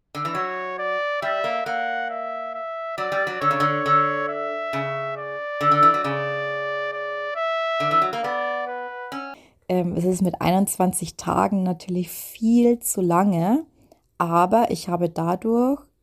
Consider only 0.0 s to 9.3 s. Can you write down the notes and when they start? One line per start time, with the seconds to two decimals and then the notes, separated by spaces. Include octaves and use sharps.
0.15 D3
0.25 E3
0.35 F#3 C#5
0.79 D5
1.22 G3 E5
1.44 A#3
1.66 A#3 F#5
2.10 E5
2.54 E5
2.98 F#3 D5
3.12 G3
3.27 F#3
3.41 D3 C#5
3.51 C#3
3.60 D3
3.86 D3
4.29 E5
4.73 C#3
5.17 D5
5.61 D3
5.71 D3
5.83 E3
5.94 F#3
6.04 C#3 D5
6.93 D5
7.36 E5
7.80 D3
7.91 E3
8.02 F#3
8.13 A#3
8.24 B3 D5
8.68 B4
9.12 C#4